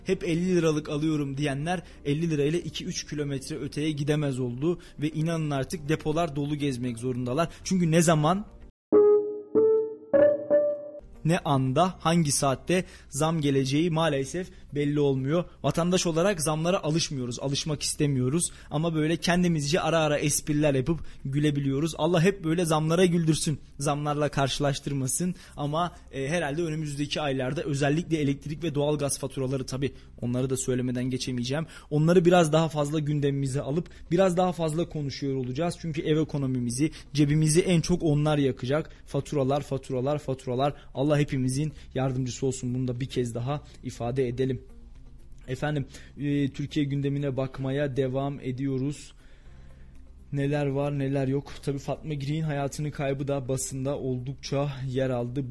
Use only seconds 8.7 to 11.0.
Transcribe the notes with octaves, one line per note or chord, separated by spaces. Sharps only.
G#4
A4
C#5
D5
D5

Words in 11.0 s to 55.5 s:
ne anda hangi saatte zam geleceği maalesef belli olmuyor. Vatandaş olarak zamlara alışmıyoruz, alışmak istemiyoruz ama böyle kendimizce ara ara espriler yapıp gülebiliyoruz. Allah hep böyle zamlara güldürsün, zamlarla karşılaştırmasın ama e, herhalde önümüzdeki aylarda özellikle elektrik ve doğalgaz faturaları tabi onları da söylemeden geçemeyeceğim. Onları biraz daha fazla gündemimize alıp biraz daha fazla konuşuyor olacağız. Çünkü ev ekonomimizi, cebimizi en çok onlar yakacak. Faturalar, faturalar, faturalar. Allah hepimizin yardımcısı olsun. Bunu da bir kez daha ifade edelim. Efendim e, Türkiye gündemine bakmaya devam ediyoruz. Neler var neler yok. Tabi Fatma Girik'in hayatını kaybı da basında oldukça yer aldı.